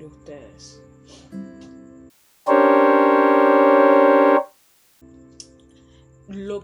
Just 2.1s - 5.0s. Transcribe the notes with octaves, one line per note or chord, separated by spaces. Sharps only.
C#4 D4 G4 A#4 C5 C#5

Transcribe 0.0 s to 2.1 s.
ustedes.